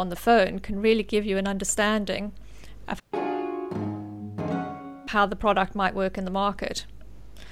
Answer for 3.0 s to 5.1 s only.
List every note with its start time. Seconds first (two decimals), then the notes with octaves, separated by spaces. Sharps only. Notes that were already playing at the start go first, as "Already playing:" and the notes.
3.13 D4 F4 F#4 G#4
3.71 F2 G#2
4.38 F2 D3 G#3
4.51 C#4 F#5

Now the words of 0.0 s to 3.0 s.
on the phone, can really give you an understanding of